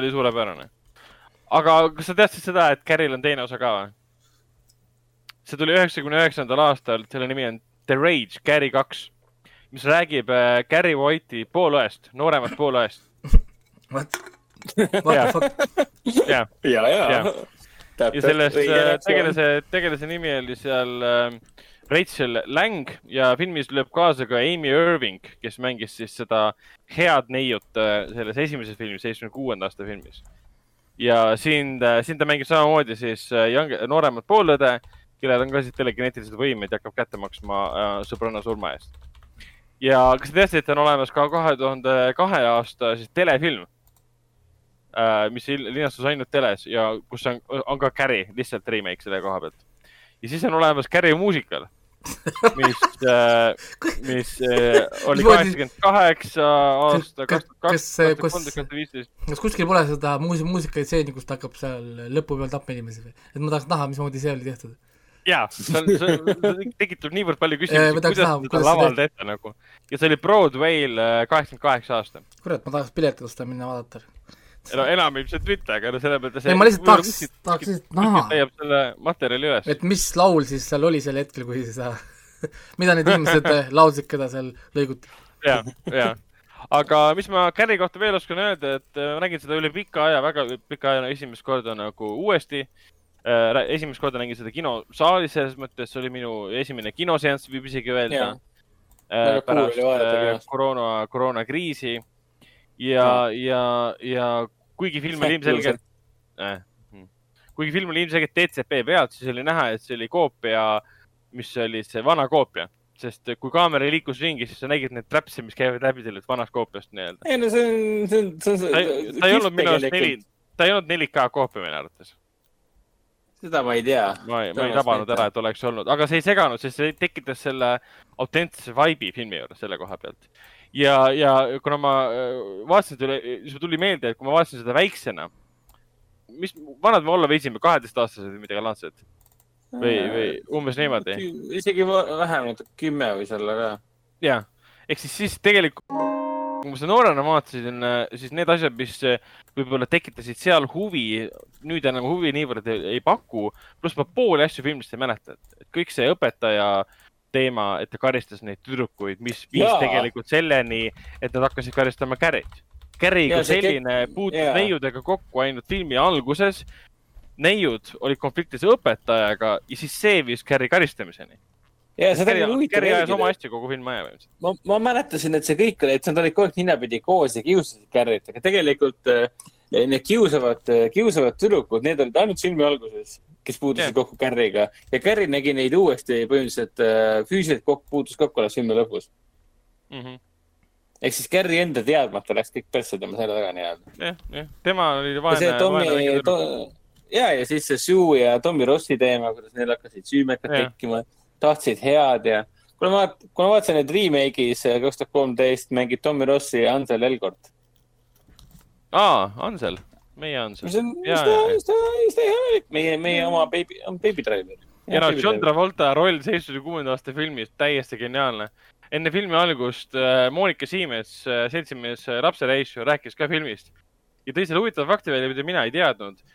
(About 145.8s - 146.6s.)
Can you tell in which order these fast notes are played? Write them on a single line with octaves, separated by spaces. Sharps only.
C#4 D#4 C5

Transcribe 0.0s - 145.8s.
oli suurepärane. aga kas sa teadsid seda, et Carril on teine osa ka või? see tuli üheksakümne üheksandal aastal, selle nimi on The Rage, Carry kaks, mis räägib äh, Carry White'i poolõest, nooremast poolõest. What? What the fuck? ja, ja, ja ja selles äh, tegelase, tegelase nimi oli seal äh, Rachel Lang ja filmis lööb kaasa ka Amy Irving, kes mängis siis seda head neiut äh, selles esimeses filmis, seitsmekümne kuuenda aasta filmis. ja siin, siin ta mängib samamoodi siis äh, young- nooremat poolõde, kellel on ka siis telekineetilised võimed ja hakkab kätte maksma äh, sõbranna surma eest. ja kas te teadsite, et on olemas ka kahe tuhande kahe aasta siis telefilm äh,, mis il- linastus ainult teles ja kus on, on ka Carrie, lihtsalt remake selle koha pealt. ja siis on olemas Carrie muusikal, mis, mis äh, oli kaheksakümmend kaheksa aasta, kaks tuhat kaks, kaks tuhat kolmteist, viisteist. kas kuskil pole seda muus-, muusikalitseeni, kus ta hakkab seal lõpu peal tapma inimesi või? et ma tahaks näha, mismoodi see oli tehtud. jaa, see on, see tekitab niivõrd palju Äh, küsimusi, kuidas seda laval tehta nagu. ja see oli Broadway'l äh, kaheksakümmend kaheksa aasta. kurat, ma tahaks piletitust seda minna vaadata. No enam ilmselt mitte, aga no selle peale ei, ma lihtsalt tahaks, tahaks lihtsalt näha, leiab selle materjali üles. et mis laul siis seal oli sel hetkel, kui seda, mida need inimesed äh, laulsid, keda seal lõiguti. ja, ja. aga mis ma Carri kohta veel oskan öelda, et äh, ma nägin seda üle pika aja, väga pika aja esimest korda nagu uuesti. esimest korda nägin seda kinosaalis, selles mõttes see oli minu esimene kinoseanss, võib isegi öelda. Äh, pärast äh, koroona, koroonakriisi ja, ja, ja kuigi film oli ilmselgelt äh,, kuigi film oli ilmselgelt DCP pealt, siis oli näha, et see oli koopia, mis oli see vana koopia, sest kui kaamera liikus ringi, siis sa nägid neid traps'e, mis käivad läbi sellest vanast koopiast nii-öelda. ei no see on, see on, see on. ta ei, ta ei olnud minu arust neli, ta ei olnud 4K koopia minu arvates. seda ma ei tea. ma ei, ma ei tabanud ära, et oleks olnud, aga see ei seganud, sest see tekitas selle autentse vibe'i filmi juures selle koha pealt. ja, ja kuna ma äh, vaatasin seda üle, siis mul tuli meelde, et kui ma vaatasin seda väiksena, mis vanad me olla võisime, kaheteistaastased või midagi laadset või, või umbes niimoodi. isegi vähemalt kümme võis olla ka. jah, ehk siis, siis tegelikult,